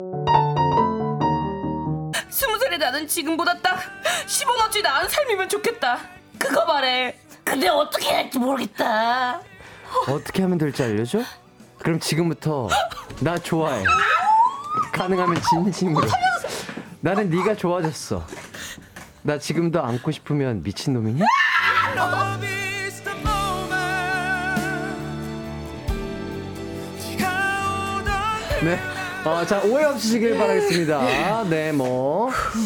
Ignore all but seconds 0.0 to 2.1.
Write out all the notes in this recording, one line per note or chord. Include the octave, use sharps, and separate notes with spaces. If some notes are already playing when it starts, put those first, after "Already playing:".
Already playing: F#3
D3
A#5
D3 A5
F2 A#5
A#5
A3 B5
D3
D#2 A#5
G3
D#2
D#3